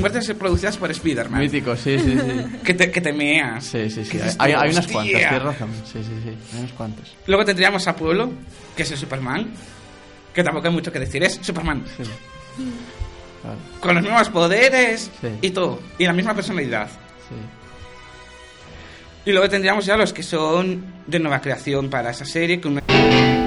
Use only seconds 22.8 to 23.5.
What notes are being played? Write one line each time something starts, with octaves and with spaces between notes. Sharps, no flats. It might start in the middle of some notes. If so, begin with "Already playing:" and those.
C#3 G3 B3 E4 A4
C3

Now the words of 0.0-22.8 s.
muertes producidas por Spider-Man. Mítico, sí, sí, sí. Que te, que te meas. Sí, sí, sí. Que dices Hay, tú, hay unas "Hostia". cuantas, tienes razón. Sí, sí, sí. Hay unas cuantas. Luego tendríamos a Pueblo, que es el Superman, que tampoco hay mucho que decir, es Superman. Sí. Con los mismos poderes Sí. y todo, y la misma personalidad. Sí. Y luego tendríamos ya los que son de nueva creación para esa serie, que uno